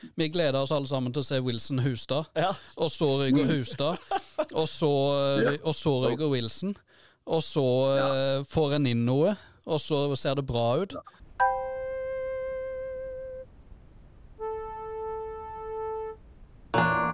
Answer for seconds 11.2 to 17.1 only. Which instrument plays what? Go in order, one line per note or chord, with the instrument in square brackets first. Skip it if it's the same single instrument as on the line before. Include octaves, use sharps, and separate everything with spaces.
[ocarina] C5 [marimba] G5 B5 G6
[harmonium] A4
[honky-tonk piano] A1 E2 A#2 [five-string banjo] F#3 D4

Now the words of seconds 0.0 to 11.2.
Vi gleda oss alle sammen til å se Wilson Hustad, Ja. og så Rygger Hustad. Og så, eh, og så Rygger Wilson. Og så eh, får en inn noe, og så ser det bra ut.